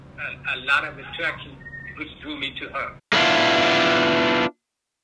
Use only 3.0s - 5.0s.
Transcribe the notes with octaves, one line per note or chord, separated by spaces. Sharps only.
G#3 A#3 B3 D4 E4 F4